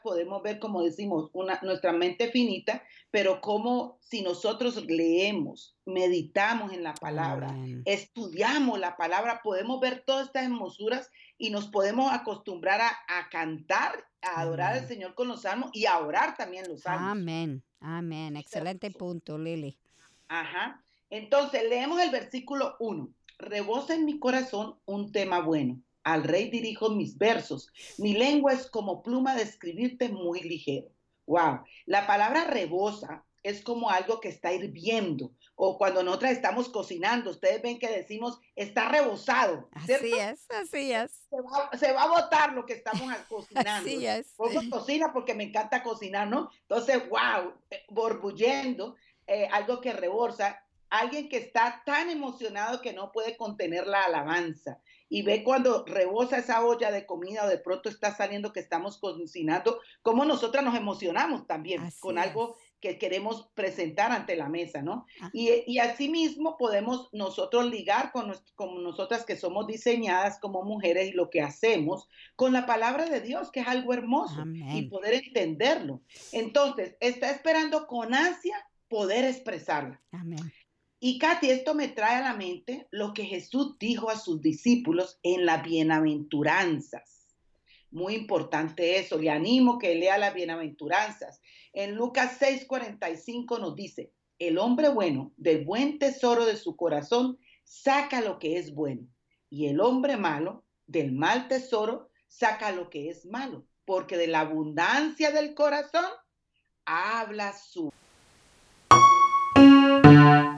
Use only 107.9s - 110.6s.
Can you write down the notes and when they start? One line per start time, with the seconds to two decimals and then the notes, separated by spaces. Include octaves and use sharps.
108.91 C#6
109.56 C#4
110.04 D3